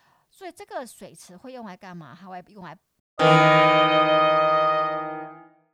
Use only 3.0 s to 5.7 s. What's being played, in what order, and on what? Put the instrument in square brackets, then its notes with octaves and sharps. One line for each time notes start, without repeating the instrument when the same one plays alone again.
[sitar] D#3 E3 [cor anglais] D#5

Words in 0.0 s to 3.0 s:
所以这个水池会用来干嘛？它会用来